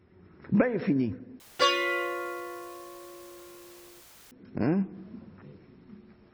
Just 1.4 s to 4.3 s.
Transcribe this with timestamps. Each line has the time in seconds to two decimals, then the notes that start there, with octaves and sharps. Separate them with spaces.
1.59 F4 B4 C#5